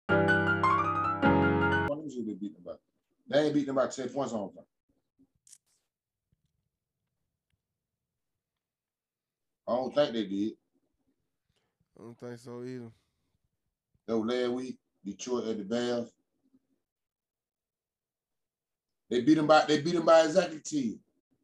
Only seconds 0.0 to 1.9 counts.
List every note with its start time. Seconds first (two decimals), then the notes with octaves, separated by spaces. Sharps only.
0.09 G2 E3 G3 F6
0.28 F#6
0.47 F6
0.63 C6
0.70 C#6
0.78 D6
0.84 D#6
0.95 D#6
1.04 E6
1.22 F#2 C#3 E3 G#3 C#4 F6
1.42 F6
1.61 F6
1.72 F#6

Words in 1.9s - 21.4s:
Let me see what they beat them by. They ain't beat them by 10 points on them. I don't think they did. I don't think so either. Though last week, Detroit at the Bears. They beat him by they beat them by exactly 10.